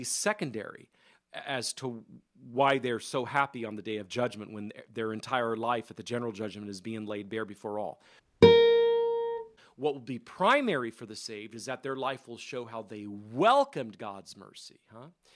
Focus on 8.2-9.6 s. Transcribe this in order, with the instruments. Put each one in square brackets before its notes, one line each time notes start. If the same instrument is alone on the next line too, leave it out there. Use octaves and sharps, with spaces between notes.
[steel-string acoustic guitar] A#4